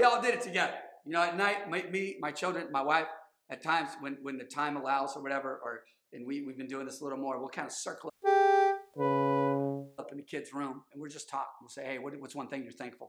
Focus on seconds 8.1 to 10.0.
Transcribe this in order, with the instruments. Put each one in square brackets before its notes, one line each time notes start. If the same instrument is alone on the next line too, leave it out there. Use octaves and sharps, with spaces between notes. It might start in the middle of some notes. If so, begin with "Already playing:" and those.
[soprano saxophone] G4 [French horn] G#4
[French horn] C#3 [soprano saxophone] B4